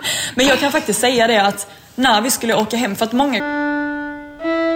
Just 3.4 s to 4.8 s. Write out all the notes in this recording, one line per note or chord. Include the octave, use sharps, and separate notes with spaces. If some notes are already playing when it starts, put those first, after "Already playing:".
Already playing: D4
E4